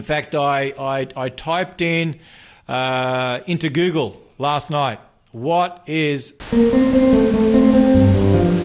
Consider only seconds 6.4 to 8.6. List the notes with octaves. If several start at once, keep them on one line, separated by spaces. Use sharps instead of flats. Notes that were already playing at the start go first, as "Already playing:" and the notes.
A#3
C4
C4
A3
A3
C4
C4
G2
G2
F3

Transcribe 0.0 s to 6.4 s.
fact, I I, I typed in uh, into Google last night. What is